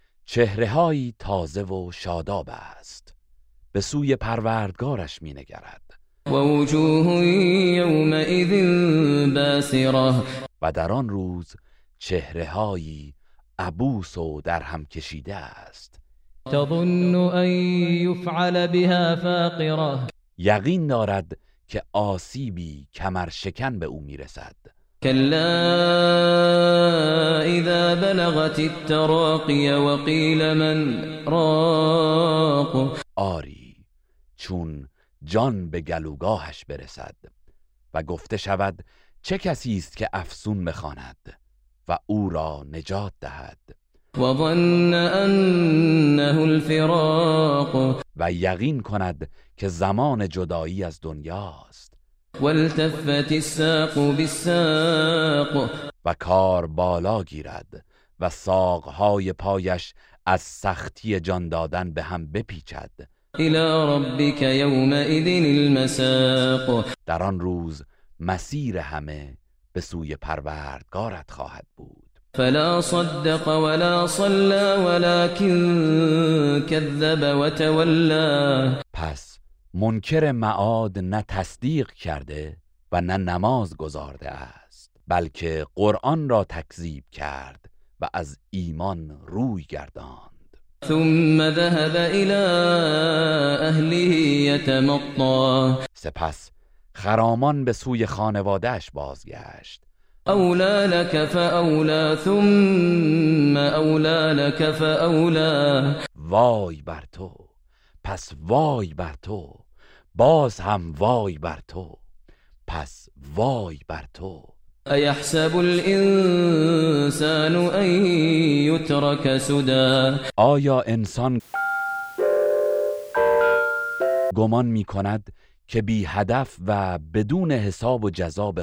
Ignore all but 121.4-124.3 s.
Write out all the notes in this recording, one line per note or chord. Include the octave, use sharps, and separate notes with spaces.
G5 F6
F#4 G#4 B4 C5 D5
G4 A#4 D5 A5 B5 G6
F6
F#4 C5 E5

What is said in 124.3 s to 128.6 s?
گمان می کند که بی هدف و بدون حساب و جزا به